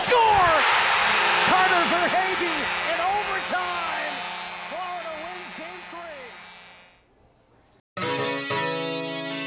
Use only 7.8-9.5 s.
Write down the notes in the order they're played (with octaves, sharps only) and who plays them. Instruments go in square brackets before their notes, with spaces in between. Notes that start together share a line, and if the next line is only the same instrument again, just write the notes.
[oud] F#3
[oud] C#3 E3 [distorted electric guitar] D#4
[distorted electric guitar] C#4
[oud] C#3 E3 [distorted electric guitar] C4
[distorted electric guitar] C#4
[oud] C#3 E3
[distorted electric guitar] A3